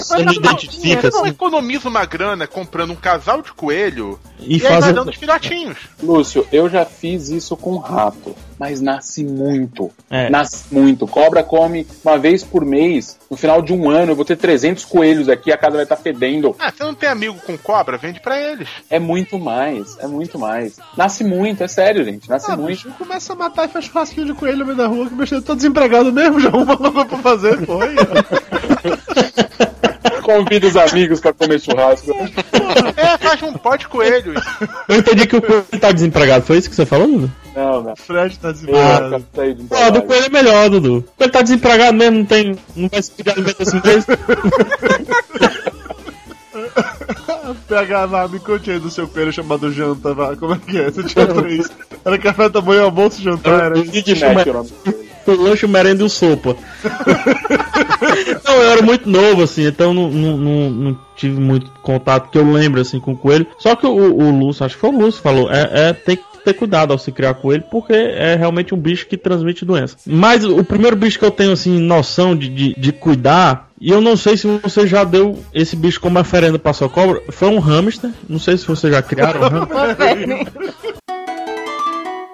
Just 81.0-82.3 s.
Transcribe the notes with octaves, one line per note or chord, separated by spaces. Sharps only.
F#4
E4 F#5
F#5
A4 G5
B5
D5 C6
D6
E4
C6
F#4 B5